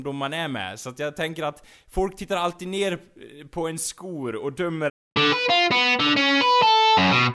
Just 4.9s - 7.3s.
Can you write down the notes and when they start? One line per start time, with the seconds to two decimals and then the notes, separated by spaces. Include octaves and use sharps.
5.17 D3
5.33 B4
5.50 F4
5.71 B3
6.00 D3
6.17 C#4
6.41 B4
6.62 A4
6.97 F#2
7.11 B2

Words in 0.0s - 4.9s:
de man är med. Så att jag tänker att folk tittar alltid ner eh, på en skor och dömer